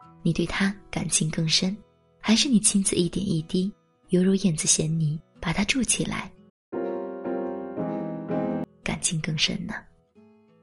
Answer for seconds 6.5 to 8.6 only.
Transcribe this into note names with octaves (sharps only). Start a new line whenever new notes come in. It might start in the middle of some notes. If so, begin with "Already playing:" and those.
G3 C4 F4 A#4 C#5
G3 C4 F4 A#4 C#5
E3 G#3 C4 D#4
E3 G#3 C4 D#4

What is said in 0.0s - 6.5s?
你对他感情更深，还是你亲自一点一滴，犹如燕子衔泥把它筑起来，